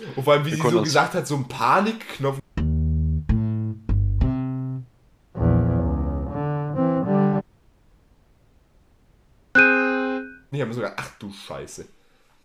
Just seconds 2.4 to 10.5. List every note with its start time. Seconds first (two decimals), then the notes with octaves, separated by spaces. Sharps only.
2.57 D#2
3.29 A2
3.89 G1
4.21 C3
5.37 A#1 E2
5.82 C#2
6.30 D3
6.76 E3 C4
7.06 D3 G3
9.55 C4 G#4 F#6 G6 D#7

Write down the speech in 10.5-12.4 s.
Ich habe mir so gedacht, ach du Scheiße.